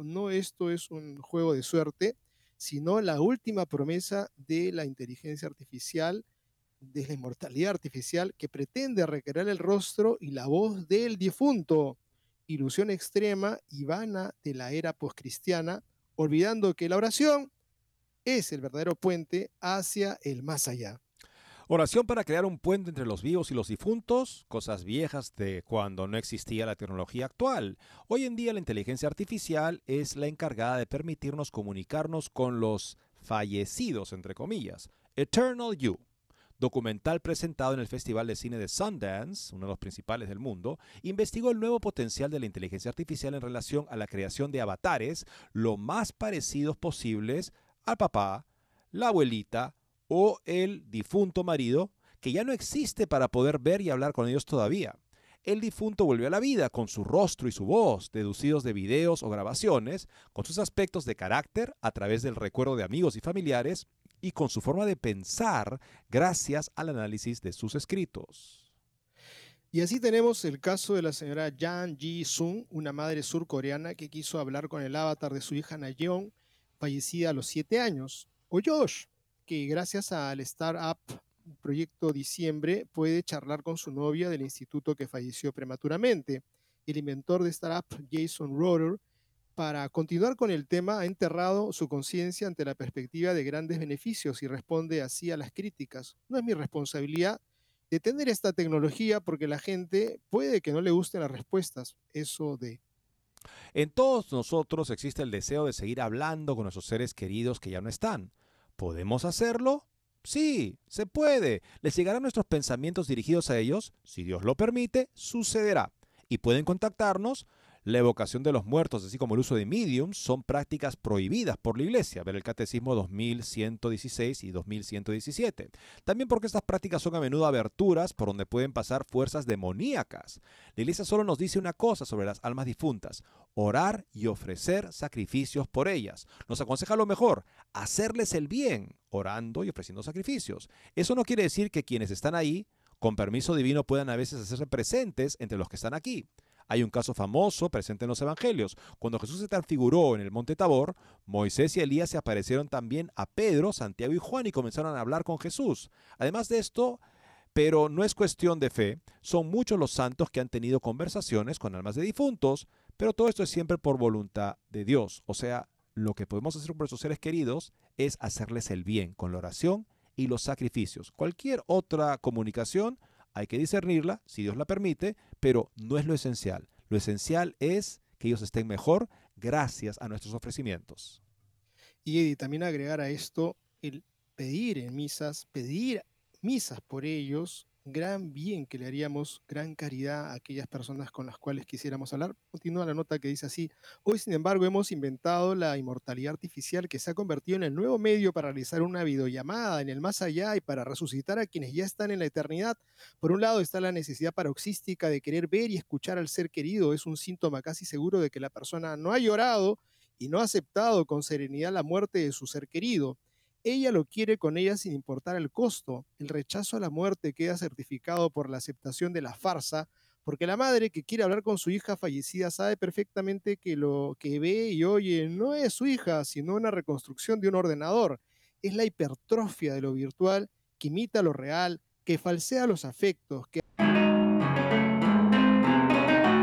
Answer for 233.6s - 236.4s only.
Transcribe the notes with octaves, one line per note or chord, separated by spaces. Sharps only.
G#2 D#3 F#3 E4
D#4
F#2 C#3 E3
C#4
A3
G#2 E3
C4
E2 C3 E3
D#4
C#4
D#4
A2 F#4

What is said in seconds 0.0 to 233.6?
No esto es un juego de suerte, sino la última promesa de la inteligencia artificial, de la inmortalidad artificial que pretende recrear el rostro y la voz del difunto ilusión extrema y vana de la era poscristiana, olvidando que la oración es el verdadero puente hacia el más allá. Oración para crear un puente entre los vivos y los difuntos, cosas viejas de cuando no existía la tecnología actual. Hoy en día la inteligencia artificial es la encargada de permitirnos comunicarnos con los fallecidos, entre comillas. Eternal You, documental presentado en el Festival de Cine de Sundance, uno de los principales del mundo, investigó el nuevo potencial de la inteligencia artificial en relación a la creación de avatares lo más parecidos posibles al papá, la abuelita, o el difunto marido, que ya no existe para poder ver y hablar con ellos todavía. El difunto volvió a la vida con su rostro y su voz, deducidos de videos o grabaciones, con sus aspectos de carácter a través del recuerdo de amigos y familiares, y con su forma de pensar gracias al análisis de sus escritos. Y así tenemos el caso de la señora Jan Ji-sung, una madre surcoreana que quiso hablar con el avatar de su hija Nayeon, fallecida a los siete años, o Josh, que gracias al Startup Proyecto Diciembre puede charlar con su novia del instituto que falleció prematuramente. El inventor de Startup, Jason Roder, para continuar con el tema, ha enterrado su conciencia ante la perspectiva de grandes beneficios y responde así a las críticas. No es mi responsabilidad detener esta tecnología porque la gente puede que no le gusten las respuestas. Eso de... En todos nosotros existe el deseo de seguir hablando con nuestros seres queridos que ya no están. ¿Podemos hacerlo? Sí, se puede. Les llegarán nuestros pensamientos dirigidos a ellos. Si Dios lo permite, sucederá. Y pueden contactarnos la evocación de los muertos, así como el uso de mediums, son prácticas prohibidas por la Iglesia, ver el Catecismo 2116 y 2117. También porque estas prácticas son a menudo aberturas por donde pueden pasar fuerzas demoníacas. La Iglesia solo nos dice una cosa sobre las almas difuntas, orar y ofrecer sacrificios por ellas. Nos aconseja lo mejor, hacerles el bien, orando y ofreciendo sacrificios. Eso no quiere decir que quienes están ahí, con permiso divino, puedan a veces hacerse presentes entre los que están aquí. Hay un caso famoso presente en los Evangelios. Cuando Jesús se transfiguró en el monte Tabor, Moisés y Elías se aparecieron también a Pedro, Santiago y Juan y comenzaron a hablar con Jesús. Además de esto, pero no es cuestión de fe, son muchos los santos que han tenido conversaciones con almas de difuntos, pero todo esto es siempre por voluntad de Dios. O sea, lo que podemos hacer por nuestros seres queridos es hacerles el bien con la oración y los sacrificios. Cualquier otra comunicación hay que discernirla, si Dios la permite, pero no es lo esencial. Lo esencial es que ellos estén mejor gracias a nuestros ofrecimientos. Y también agregar a esto el pedir en misas, pedir misas por ellos, gran bien que le haríamos, gran caridad a aquellas personas con las cuales quisiéramos hablar. Continúa la nota que dice así, hoy sin embargo hemos inventado la inmortalidad artificial que se ha convertido en el nuevo medio para realizar una videollamada en el más allá y para resucitar a quienes ya están en la eternidad. Por un lado está la necesidad paroxística de querer ver y escuchar al ser querido, es un síntoma casi seguro de que la persona no ha llorado y no ha aceptado con serenidad la muerte de su ser querido. Ella lo quiere con ella sin importar el costo. El rechazo a la muerte queda certificado por la aceptación de la farsa, porque la madre que quiere hablar con su hija fallecida sabe perfectamente que lo que ve y oye no es su hija, sino una reconstrucción de un ordenador. Es la hipertrofia de lo virtual que imita lo real, que falsea los afectos, que